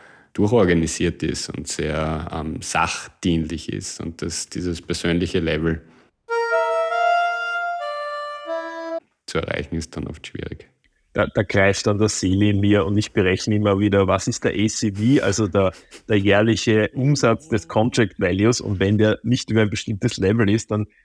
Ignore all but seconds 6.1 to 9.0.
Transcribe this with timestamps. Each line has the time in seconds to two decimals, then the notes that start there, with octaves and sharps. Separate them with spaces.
6.30 A#4
6.52 E5
6.90 F5
7.81 D5
8.47 E4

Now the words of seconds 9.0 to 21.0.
zu erreichen, ist dann oft schwierig. Da, da greift dann der Seele in mir und ich berechne immer wieder, was ist der ACV, also der, der jährliche Umsatz des Contract Values. Und wenn der nicht über ein bestimmtes Level ist, dann